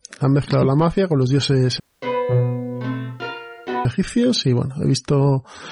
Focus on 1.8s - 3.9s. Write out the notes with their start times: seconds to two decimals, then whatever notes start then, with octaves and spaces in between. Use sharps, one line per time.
2.02 B3 B4 C5
2.29 B2
2.81 A3 C4
3.20 F4 A#4 F6
3.67 B3 F#4 A4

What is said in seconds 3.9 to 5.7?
egipcios y bueno, he visto